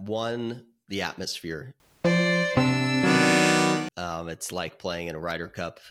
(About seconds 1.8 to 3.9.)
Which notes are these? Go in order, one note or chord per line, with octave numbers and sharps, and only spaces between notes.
F3 C5 D5
C3 C4 D4 E6
D#3 F#3 B3 D5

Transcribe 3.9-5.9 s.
Um, it's like playing in a Ryder Cup.